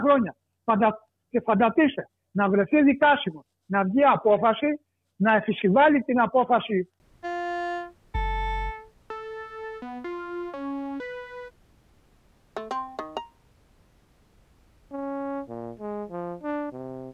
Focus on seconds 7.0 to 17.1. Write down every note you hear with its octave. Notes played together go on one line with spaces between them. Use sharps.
F4
F#1 A4
A4
B3
F4
C#4
B4
A3
C4
D#3
A#5
C#4
A#2
G#3
F3
D4
C3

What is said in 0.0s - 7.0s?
χρόνια. Φαντα... Και φανταστείτε να βρεθεί δικάσιμος, να βγει απόφαση, να εφησιβάλει την απόφαση